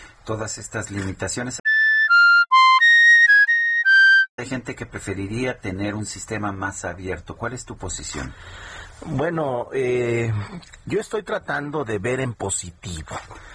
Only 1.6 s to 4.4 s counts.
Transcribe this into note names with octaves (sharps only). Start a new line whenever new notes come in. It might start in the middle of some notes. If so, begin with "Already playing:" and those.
A6
F6
C6
A#6
G#6
A#6
G6